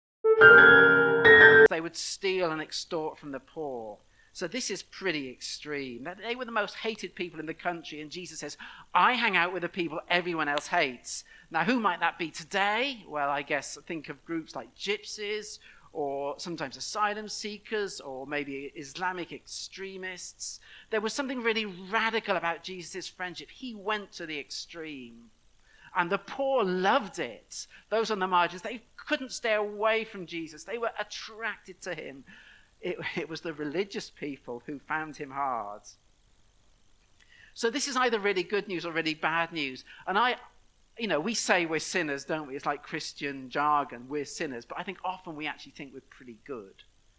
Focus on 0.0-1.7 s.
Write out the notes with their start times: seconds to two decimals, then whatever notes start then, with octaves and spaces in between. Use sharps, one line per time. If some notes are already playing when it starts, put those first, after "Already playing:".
0.24 A4
0.41 F6 G6
0.49 A#4
0.57 F#6 G#6
0.75 A#4
1.24 A4 G#6 A#6
1.41 G6 A6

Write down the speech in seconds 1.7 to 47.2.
They would steal and extort from the poor. So this is pretty extreme. They were the most hated people in the country. And Jesus says, I hang out with the people everyone else hates. Now, who might that be today? Well, I guess think of groups like gypsies or sometimes asylum seekers, or maybe Islamic extremists. There was something really radical about Jesus' friendship. He went to the extreme. And the poor loved it. Those on the margins, they couldn't stay away from Jesus. They were attracted to him. It, it was the religious people who found him hard. So this is either really good news or really bad news. And I, you know, we say we're sinners, don't we? It's like Christian jargon, we're sinners. But I think often we actually think we're pretty good.